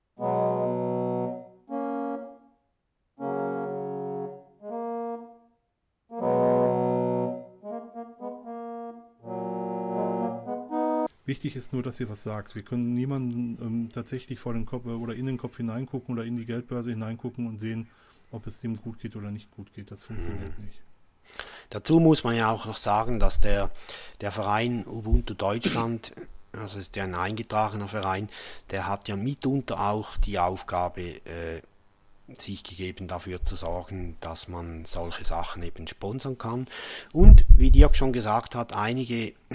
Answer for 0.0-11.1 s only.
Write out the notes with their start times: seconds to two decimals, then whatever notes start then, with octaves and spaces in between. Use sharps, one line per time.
0.19 B2 F#3 G#3 B3
1.70 A#3 C#4
3.19 C#3 F#3 A#3 C#4
4.61 G#3
4.70 A#3
6.12 A#3
6.20 B2 F#3 G#3 B3
7.64 G#3
7.70 A#3
7.95 A#3
8.20 G#3 B3
8.45 A#3
9.20 A#2 F#3
9.96 G#3
10.20 A#3
10.46 G#3 B3
10.71 B3 D#4